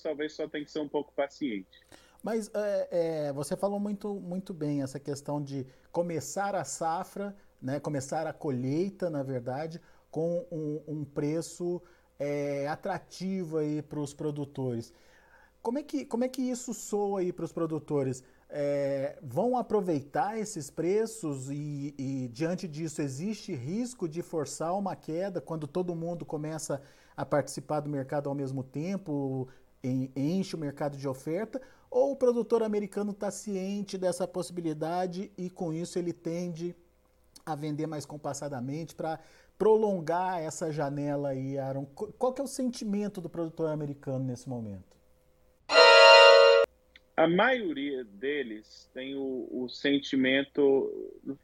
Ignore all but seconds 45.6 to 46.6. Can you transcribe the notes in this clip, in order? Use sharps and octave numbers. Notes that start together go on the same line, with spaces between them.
A#4 B4 C#5 D#5 E5 F6